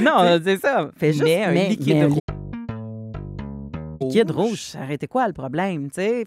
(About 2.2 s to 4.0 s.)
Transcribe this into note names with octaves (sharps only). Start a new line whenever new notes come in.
G1
A#3
A2
G1
C#2
D#2